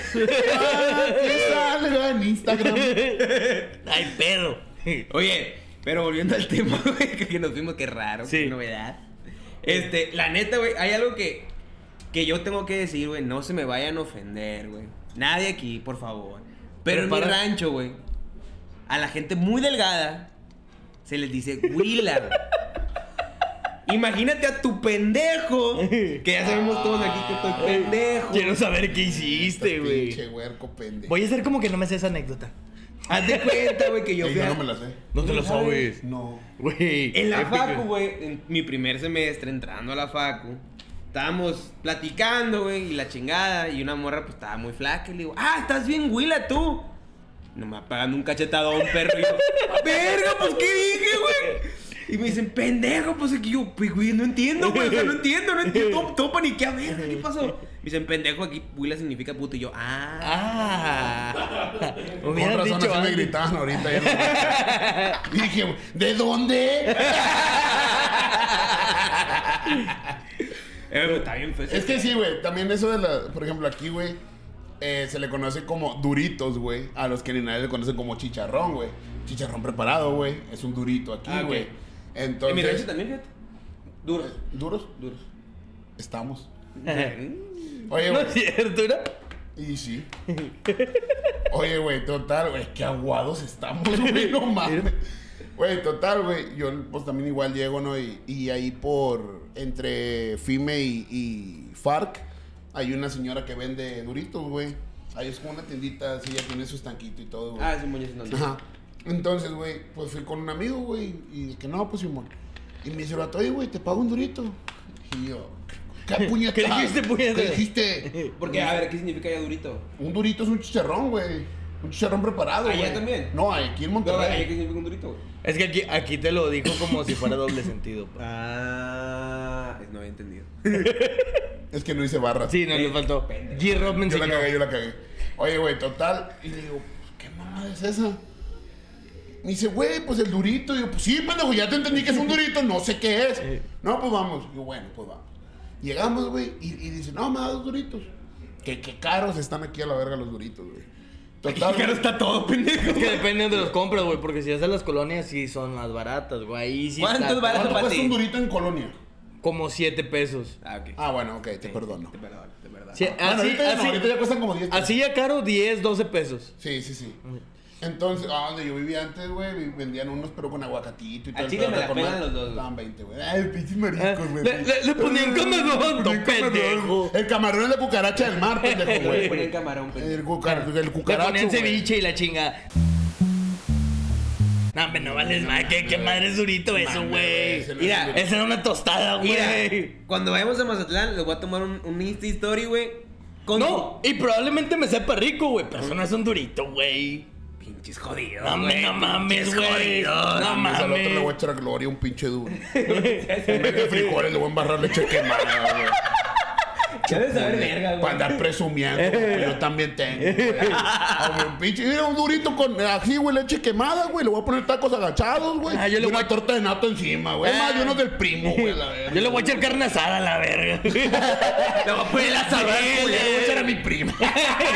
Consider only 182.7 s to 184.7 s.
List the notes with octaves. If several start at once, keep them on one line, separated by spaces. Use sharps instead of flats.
E2
F#3
D2
D1
G#2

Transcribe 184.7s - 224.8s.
No, hombre, no vales más. ¿Qué, qué madre es durito eso, güey? Mira, Esa era una tostada, Mira, güey. cuando vayamos a Mazatlán, les voy a tomar un, un Insta Story, güey. No, y probablemente me sepa rico, güey, pero eso no es un durito, güey. Pinches jodidos. No, güey, no mames, güey. jodidos. No Mames, al otro le voy a echar a Gloria un pinche duro. en vez de frijoles le voy a embarrar leche quemada, güey. Debes saber verga, güey. Para andar presumiendo, güey, yo también tengo, güey. Un pinche, mira un durito con ají, güey, leche quemada, güey. Le voy a poner tacos agachados, güey. Ah, yo le y una voy a- torta de nato encima, güey. Es más, yo uno del primo, güey, la verga. Yo le voy a echar carne asada a la verga. le voy a poner la güey, le voy a echar a mi prima.